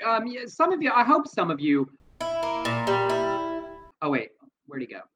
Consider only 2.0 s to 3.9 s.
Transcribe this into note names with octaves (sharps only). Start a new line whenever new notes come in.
E4
A#3
A#2
G3
E4